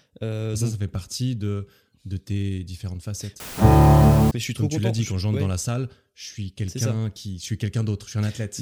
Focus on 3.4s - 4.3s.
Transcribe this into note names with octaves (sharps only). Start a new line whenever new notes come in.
D2 A2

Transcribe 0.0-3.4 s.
Ça, donc- ça fait partie de, de tes différentes facettes.